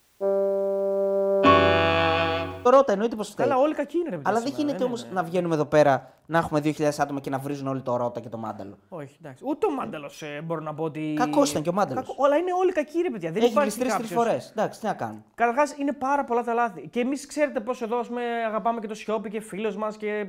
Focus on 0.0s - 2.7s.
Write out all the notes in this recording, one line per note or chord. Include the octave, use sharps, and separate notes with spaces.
G3
F#2 E3 C#6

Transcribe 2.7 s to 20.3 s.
ο Ρότα, εννοείται πως φταίει. Καλά, όλοι κακοί είναι. ρε παιδιά, Αλλά δεν σήμερα, γίνεται όμως είναι. να βγαίνουμε εδώ πέρα να έχουμε 2.000 άτομα και να βρίζουν όλοι το Ρότα και το Μάνταλο. Όχι, εντάξει. Ούτε ο Μάνταλος ε, μπορώ να πω ότι. Κακός ήταν και ο Μάνταλος. Κακό- Όλα είναι όλοι κακοί, ρε παιδιά. Δεν Έχει υπάρχει γλιστρήσει τρεις κάποιος. φορές. Εντάξει, τι να κάνουμε. Καταρχάς είναι πάρα πολλά τα λάθη. Και εμείς ξέρετε πόσο εδώ ας πούμε, αγαπάμε και το Σιώπη και φίλος μας και